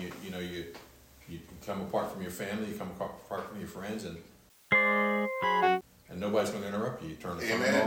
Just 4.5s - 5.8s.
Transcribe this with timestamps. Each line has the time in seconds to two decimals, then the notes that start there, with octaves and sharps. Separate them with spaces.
4.72 G#3 C5 D5 C7
5.42 F#3 G#4 B5
5.62 F#2 F#4